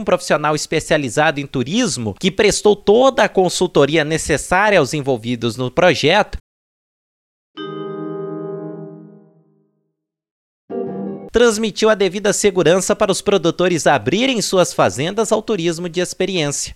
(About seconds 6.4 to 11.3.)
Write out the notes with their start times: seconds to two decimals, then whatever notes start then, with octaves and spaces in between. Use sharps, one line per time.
7.57 D#3 E3 G#3 D#4 G4
10.70 A#3 B3 E4 G4 A#4 B4
10.86 D#3 E3 G3 F4
11.06 C#5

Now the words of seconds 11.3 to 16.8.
transmitiu a devida segurança para os produtores abrirem suas fazendas ao turismo de experiência.